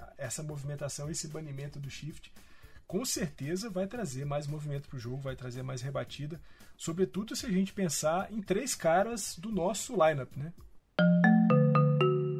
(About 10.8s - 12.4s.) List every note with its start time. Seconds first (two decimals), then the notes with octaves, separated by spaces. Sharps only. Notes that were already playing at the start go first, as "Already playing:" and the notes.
10.99 F3
11.24 A3
11.50 D3
11.75 D3
12.01 F#4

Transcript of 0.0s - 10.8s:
essa movimentação, esse banimento do shift com certeza vai trazer mais movimento para o jogo, vai trazer mais rebatida, sobretudo se a gente pensar em três caras do nosso lineup, né?